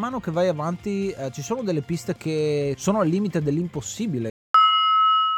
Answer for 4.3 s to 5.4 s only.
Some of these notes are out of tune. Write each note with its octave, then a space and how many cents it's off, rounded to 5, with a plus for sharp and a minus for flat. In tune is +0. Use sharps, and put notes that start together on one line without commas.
E6 -35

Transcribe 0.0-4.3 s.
mano che vai avanti eh, ci sono delle piste che sono al limite dell'impossibile